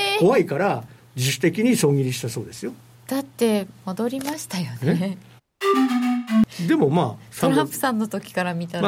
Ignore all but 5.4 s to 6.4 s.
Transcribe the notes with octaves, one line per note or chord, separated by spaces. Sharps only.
G4
C4
B3
B3
A3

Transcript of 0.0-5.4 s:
怖いから自主的に損切りしたそうですよ。だって戻りましたよね。